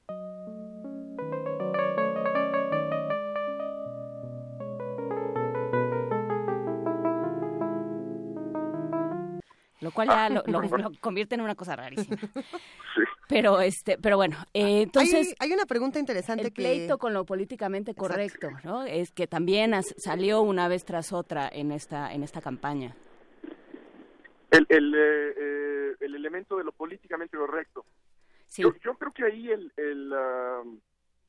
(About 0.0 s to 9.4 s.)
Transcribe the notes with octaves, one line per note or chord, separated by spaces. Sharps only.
F#3 D#5
A3
C#4
D#3 B4
C5
C#5
F#3 D5
D5
C#5
A3 C#5
D#5
C#5
C#4 D5
C#5
D#3 D5
D#5
G#3 D5
D5
C#4
D#5
B2
B2
G#3 C#5
B4
C#4 A#4
G#4
A4
B2 A4
B4
B2 B4
A#4
G#3 A4
G#4
C4 G4
E4
D#4 E4
E4
D#3 F4
G#4
G#3 E4
C4
D#4
D#4
D#3 E4
E4
F#3 F4